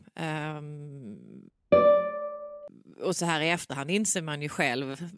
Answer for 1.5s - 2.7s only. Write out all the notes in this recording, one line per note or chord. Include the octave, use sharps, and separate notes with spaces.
D5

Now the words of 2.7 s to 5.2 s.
och så här i efterhand inser man ju själv,